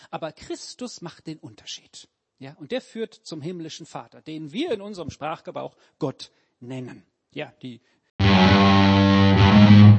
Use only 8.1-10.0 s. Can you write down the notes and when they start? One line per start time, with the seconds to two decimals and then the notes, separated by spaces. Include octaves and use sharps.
8.20 G2
8.33 F#2
8.46 G2
9.37 G2
9.51 G#2
9.66 G#2